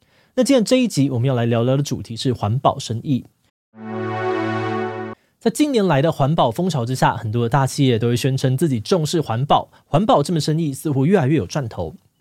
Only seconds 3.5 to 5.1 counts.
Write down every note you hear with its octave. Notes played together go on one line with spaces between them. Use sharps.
A2 F#4